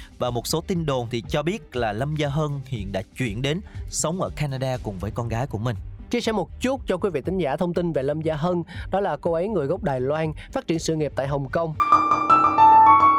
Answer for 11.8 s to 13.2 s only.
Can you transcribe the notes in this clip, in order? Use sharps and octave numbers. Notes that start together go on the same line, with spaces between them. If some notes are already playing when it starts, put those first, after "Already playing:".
Already playing: D6
D6
D6
E6
D6
A5
A5
C#6
C#6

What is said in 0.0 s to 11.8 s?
Và một số tin đồn thì cho biết là Lâm Gia Hân hiện đã chuyển đến sống ở Canada cùng với con gái của mình. Chia sẻ một chút cho quý vị tính giả thông tin về Lâm Gia Hân, đó là cô ấy người gốc Đài Loan, phát triển sự nghiệp tại Hồng Kông,